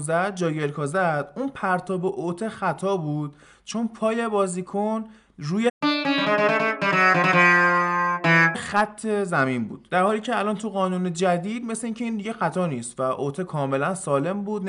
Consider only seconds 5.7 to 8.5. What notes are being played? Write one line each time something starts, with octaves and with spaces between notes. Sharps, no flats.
D4
C#4
G3
G#3
G#3
A3
A3
G3
F#3
F3
F#3
F3
E3